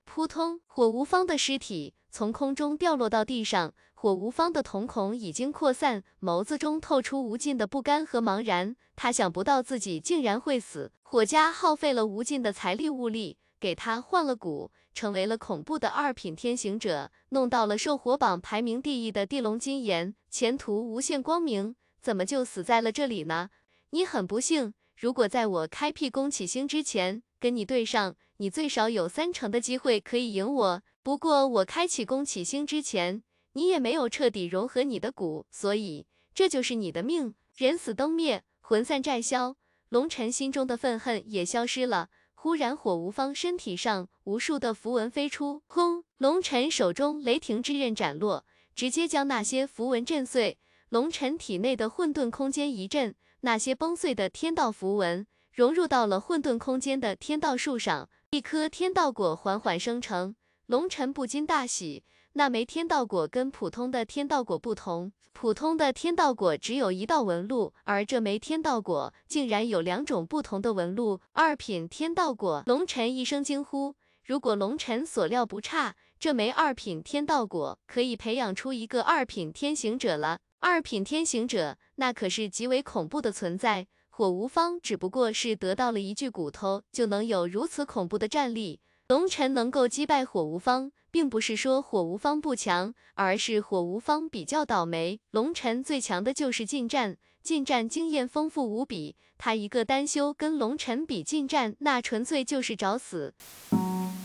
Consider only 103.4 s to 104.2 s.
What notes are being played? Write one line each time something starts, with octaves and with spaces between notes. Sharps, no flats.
F#3